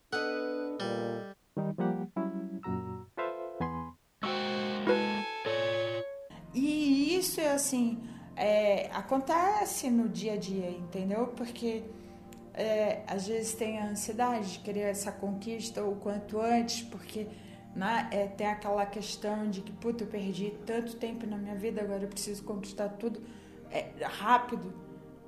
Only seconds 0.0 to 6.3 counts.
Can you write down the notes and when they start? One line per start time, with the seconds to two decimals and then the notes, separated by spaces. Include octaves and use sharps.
0.13 B3 D4 A4 B4 D#5 F#5
0.80 A#2 G3
1.57 D#3 G3 D#4
1.78 F3 G3 A#3 G4 F#5
2.16 F#3 G3 C#4 E4
2.63 F#2 A#2 F#4 A#5 E6
3.17 F4 A4 B4 C5 E5 F5
3.60 E2 B3 G#5 B5 C6
4.23 G#3 A#3 F#4 C5 G5 C#6 E6
4.87 E4 F#4 A4 B4 G#5
5.46 F4 A4 C#5 D5